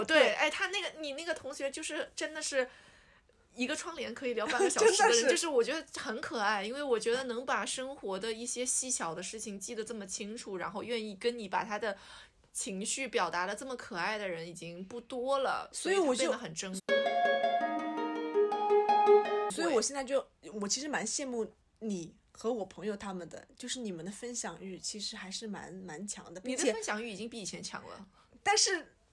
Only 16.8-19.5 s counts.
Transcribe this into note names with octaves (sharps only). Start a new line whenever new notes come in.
C#5
F5
C#5
F5
D#4
D#4
A#4
A#4
G#4
G#5
G#4
G#5
G#4
D#5